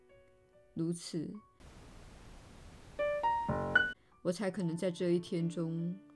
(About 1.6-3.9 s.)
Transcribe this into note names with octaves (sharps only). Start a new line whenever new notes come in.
D5
A#5
F#1
F#6